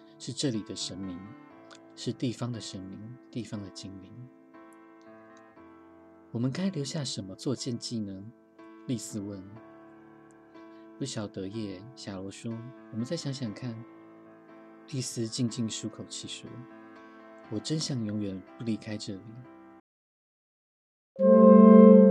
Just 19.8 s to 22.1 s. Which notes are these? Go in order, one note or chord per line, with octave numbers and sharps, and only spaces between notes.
G3 A3 C5